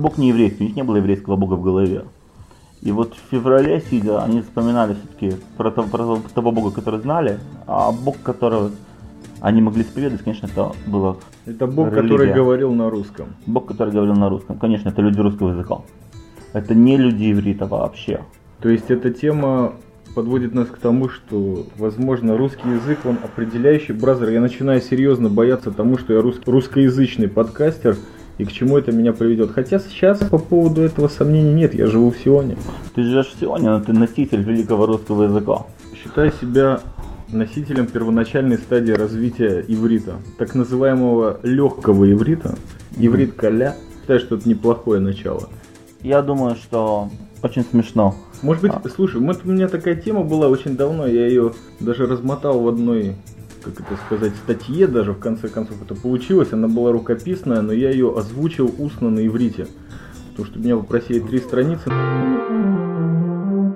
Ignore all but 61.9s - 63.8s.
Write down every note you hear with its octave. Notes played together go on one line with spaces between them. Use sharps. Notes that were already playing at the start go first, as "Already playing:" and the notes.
Already playing: C3 F4 G4 A4 A#4
C4
A#3
A3
G3
F3
E3
F3
G3